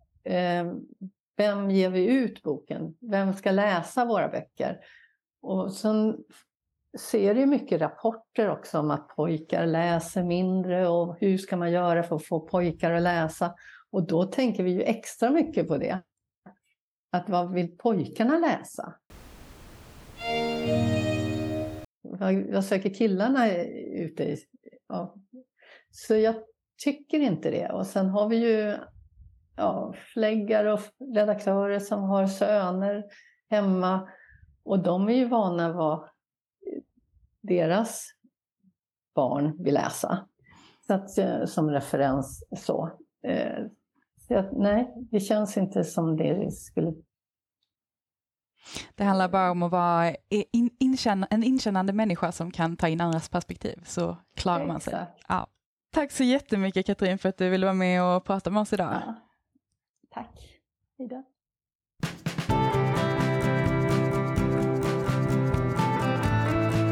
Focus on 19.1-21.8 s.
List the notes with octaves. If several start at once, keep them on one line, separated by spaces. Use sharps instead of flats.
D#2 A#4 F5
G2 A#2 D#5